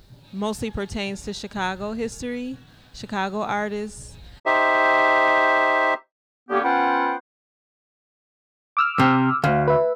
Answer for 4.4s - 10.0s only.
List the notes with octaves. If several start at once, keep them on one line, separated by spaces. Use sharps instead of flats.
D#4 G4 C5 E5
D3 A#3 B3 C#4 G4
B3 C#4 F4 C5 F#5 G5
D6 E6 F6
C3
D2 F5
B4 E5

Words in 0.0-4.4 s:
mostly pertains to Chicago history, Chicago artists,